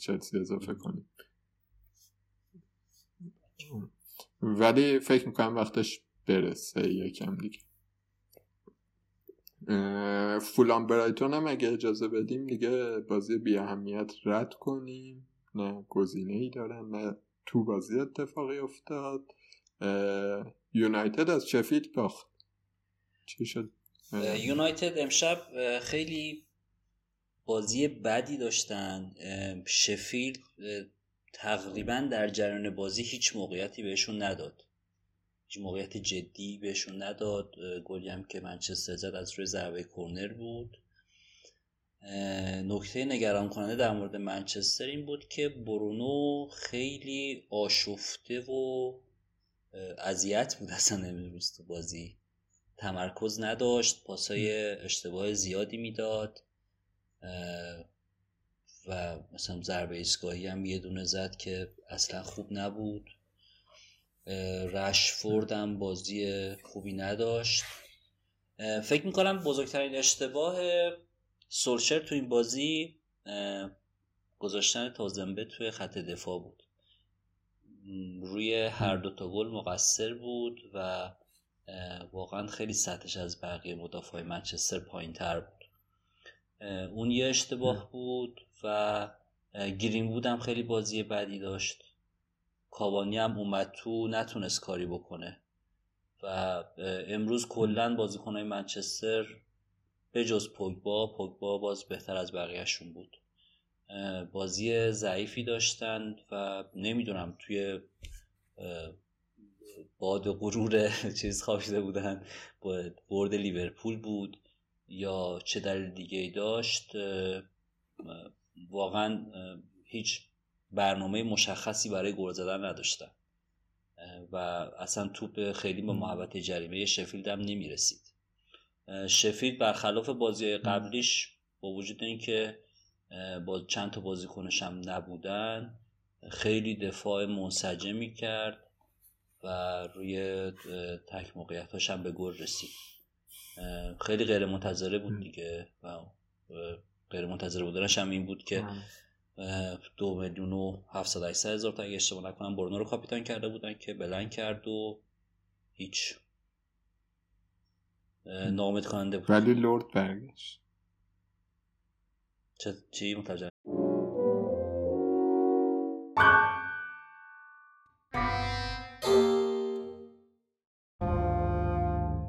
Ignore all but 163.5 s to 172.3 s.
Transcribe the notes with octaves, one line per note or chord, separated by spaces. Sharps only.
F#2 B2 G#3 C#4 D4 F4
A2 G3 A#3 B3 B4
F2 C5
C#4 E4 F#4 A#4
A5 C#6 D6 F#6 G6
G1 B2 B3 C4 F5 D6 B6
A#3 G4 A4 C5 D#5
G#1 D2 G2 F3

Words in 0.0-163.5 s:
چلسی اضافه کنیم. ولی فکر می‌کنم وقتش برسه یکم دیگه. فولان برایتون هم اگه اجازه بدیم دیگه بازی بی اهمیت رد کنیم. نه گزینه ای دارن نه تو بازی اتفاقی افتاد. یونایتد از چفیلد باخت. چی شد؟ یونایتد امشب خیلی بازی بدی داشتن شفیلد تقریبا در جریان بازی هیچ موقعیتی بهشون نداد. هیچ موقعیت جدی بهشون نداد. گلی هم که منچستر زد از روی ضربه کرنر بود. نکته نگران کننده در مورد منچستر این بود که برونو خیلی آشفته و اذیت بود اصلا امروز تو بازی. تمرکز نداشت پاسای اشتباه زیادی می‌داد. و مثلا ضربه ایستگاهی هم یه دونه زد که اصلا خوب نبود. رشفورد هم بازی خوبی نداشت. فکر می‌کنم بزرگترین اشتباه سولشر تو این بازی گذاشتن تازنبه توی خط دفاع بود. روی هر دو تا گل مقصر بود و واقعا خیلی سطحش از بقیه مدافع منچستر پایین تر بود. اون یه اشتباه بود و گرین بود هم خیلی بازی بدی داشت. کابانی هم اومد تو نتونست کاری بکنه. و امروز کلا بازیکنهای منچستر به جز پوگبا پوگبا باز بهتر از بقیهشون بود. بازی ضعیفی داشتن و نمی‌دونم توی باد غرور چیز خوابیده بودن برد لیورپول بود. یا چه دلیل دیگه ای داشت واقعا هیچ برنامه مشخصی برای گل زدن نداشتن. و اصلا توپ خیلی به محبت جریمه شفیلد هم نمی‌رسید. شفیلد برخلاف بازی قبلیش با وجود اینکه با چند تا بازیکنش هم نبودن خیلی دفاع منسجمی کرد و روی تک موقعیتاش هم به گل رسید. خیلی غیر منتظره بود دیگه و غیر منتظره بودنش هم این بود که دو میلیون و هفتصد هزار تا اگه اشتباه نکنم برونو رو کاپیتان کرده بودن که بلند کرد و هیچ نامد کننده بود. ولی لورد برگشت. چه چی؟ متوجه